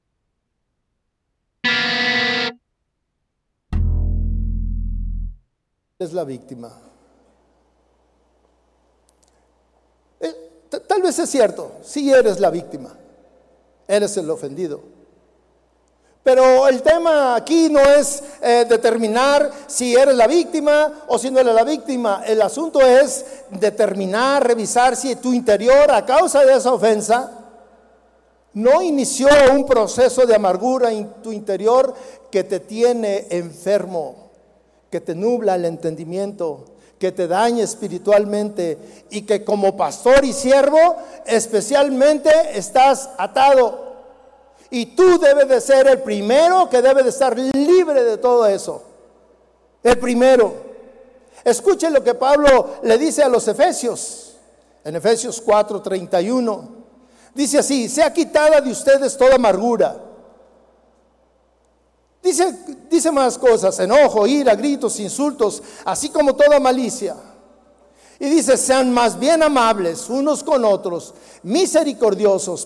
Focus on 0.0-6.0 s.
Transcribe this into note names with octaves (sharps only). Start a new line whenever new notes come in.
A#3 B3
E1 A3